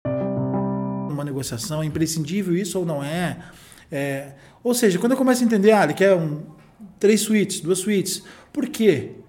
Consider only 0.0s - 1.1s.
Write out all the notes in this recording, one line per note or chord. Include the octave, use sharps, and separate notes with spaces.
C3 D5
G3
C3
G3